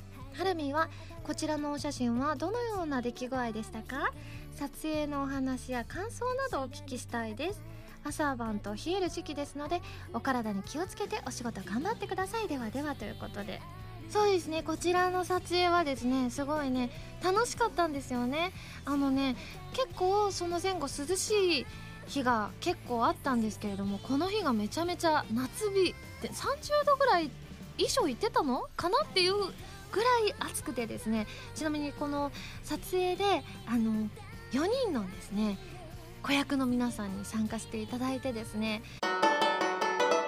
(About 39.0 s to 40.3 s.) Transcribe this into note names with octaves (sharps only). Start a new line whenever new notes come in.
F#3 F#4
D4 A4
F#3 A4
F#3 F#4
F#3 A4
D4 B4
E5